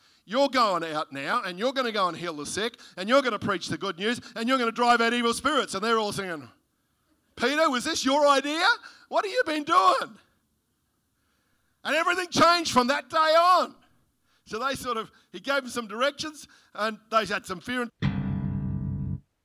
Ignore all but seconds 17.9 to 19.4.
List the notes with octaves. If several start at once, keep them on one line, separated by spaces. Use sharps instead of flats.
F#1 C2 G2 D3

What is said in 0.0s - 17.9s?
You're going out now and you're going to go and heal the sick and you're going to preach the good news and you're going to drive out evil spirits. And they're all singing, Peter, was this your idea? What have you been doing? And everything changed from that day on. So they sort of, he gave them some directions and they had some fear and